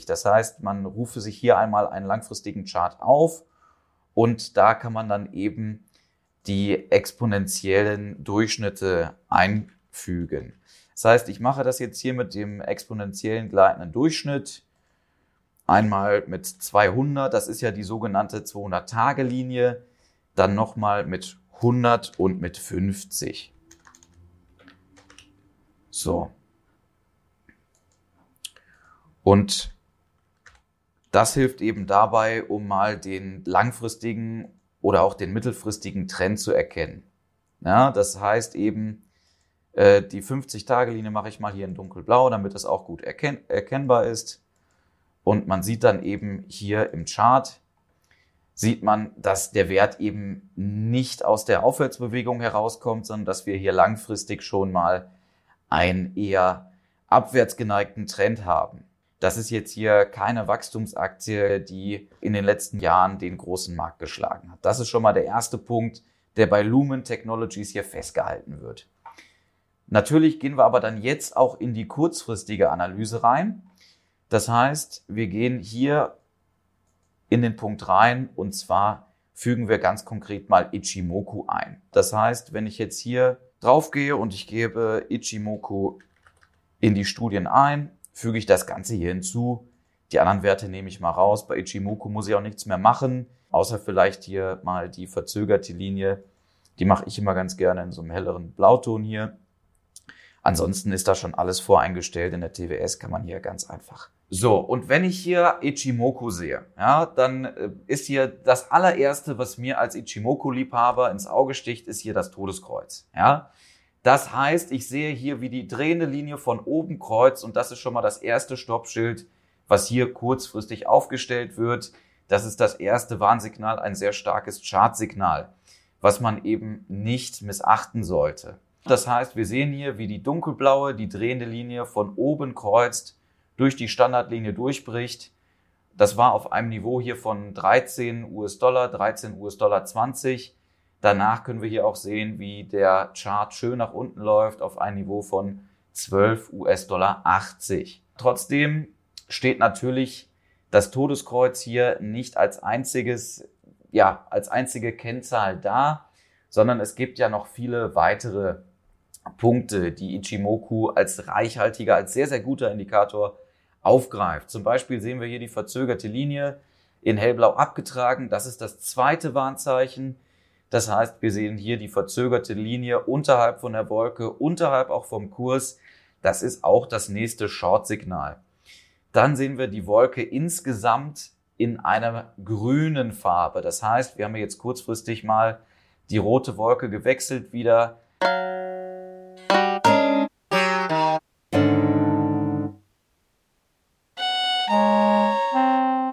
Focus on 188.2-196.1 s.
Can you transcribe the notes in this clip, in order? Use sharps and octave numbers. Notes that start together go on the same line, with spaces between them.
F#3 F5
G3 F#4
G#3 C#4 D4 A#4
F#3 G4
D#3
G#2 D3 D#3 C#4 D4
F#5
G#3 C#5 A#5
C4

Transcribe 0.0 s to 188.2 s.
Das heißt, man rufe sich hier einmal einen langfristigen Chart auf und da kann man dann eben die exponentiellen Durchschnitte einfügen. Das heißt, ich mache das jetzt hier mit dem exponentiellen gleitenden Durchschnitt. Einmal mit 200, das ist ja die sogenannte 200-Tage-Linie. Dann nochmal mit 100 und mit 50. So. Und das hilft eben dabei, um mal den langfristigen oder auch den mittelfristigen Trend zu erkennen. Ja, das heißt eben, äh, die 50-Tage-Linie mache ich mal hier in dunkelblau, damit es auch gut erken erkennbar ist. Und man sieht dann eben hier im Chart, sieht man, dass der Wert eben nicht aus der Aufwärtsbewegung herauskommt, sondern dass wir hier langfristig schon mal einen eher abwärts geneigten Trend haben. Das ist jetzt hier keine Wachstumsaktie, die in den letzten Jahren den großen Markt geschlagen hat. Das ist schon mal der erste Punkt, der bei Lumen Technologies hier festgehalten wird. Natürlich gehen wir aber dann jetzt auch in die kurzfristige Analyse rein. Das heißt, wir gehen hier in den Punkt rein und zwar fügen wir ganz konkret mal Ichimoku ein. Das heißt, wenn ich jetzt hier draufgehe und ich gebe Ichimoku in die Studien ein, füge ich das Ganze hier hinzu. Die anderen Werte nehme ich mal raus. Bei Ichimoku muss ich auch nichts mehr machen, außer vielleicht hier mal die verzögerte Linie. Die mache ich immer ganz gerne in so einem helleren Blauton hier. Ansonsten ist da schon alles voreingestellt. In der TWS kann man hier ganz einfach. So, und wenn ich hier Ichimoku sehe, ja, dann äh, ist hier das allererste, was mir als Ichimoku-Liebhaber ins Auge sticht, ist hier das Todeskreuz. Ja, das heißt, ich sehe hier, wie die drehende Linie von oben kreuzt und das ist schon mal das erste Stoppschild, was hier kurzfristig aufgestellt wird. Das ist das erste Warnsignal, ein sehr starkes Chartsignal, was man eben nicht missachten sollte. Das heißt, wir sehen hier, wie die dunkelblaue, die drehende Linie von oben kreuzt, durch die Standardlinie durchbricht. Das war auf einem Niveau hier von 13 US-Dollar, 13 US-Dollar 20. Danach können wir hier auch sehen, wie der Chart schön nach unten läuft auf ein Niveau von 12 US-Dollar 80. Trotzdem steht natürlich das Todeskreuz hier nicht als einziges, ja, als einzige Kennzahl da, sondern es gibt ja noch viele weitere Punkte, die Ichimoku als reichhaltiger, als sehr, sehr guter Indikator aufgreift. Zum Beispiel sehen wir hier die verzögerte Linie in hellblau abgetragen. Das ist das zweite Warnzeichen. Das heißt, wir sehen hier die verzögerte Linie unterhalb von der Wolke, unterhalb auch vom Kurs. Das ist auch das nächste Short-Signal. Dann sehen wir die Wolke insgesamt in einer grünen Farbe. Das heißt, wir haben jetzt kurzfristig mal die rote Wolke gewechselt wieder